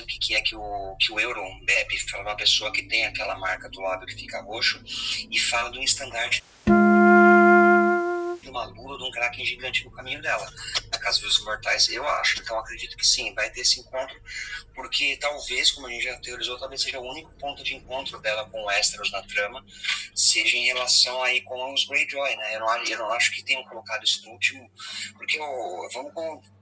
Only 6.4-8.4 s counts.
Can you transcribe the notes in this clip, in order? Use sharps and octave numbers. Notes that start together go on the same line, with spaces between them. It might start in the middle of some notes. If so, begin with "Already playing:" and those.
G#3 F4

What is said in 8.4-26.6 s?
de uma lua, de um kraken gigante no caminho dela. Na casa dos mortais, eu acho. Então acredito que sim, vai ter esse encontro, porque talvez, como a gente já teorizou, talvez seja o único ponto de encontro dela com o Westeros na trama, seja em relação aí com os Greyjoy, né? Eu não, eu não acho que tenham colocado isso no último, porque vamos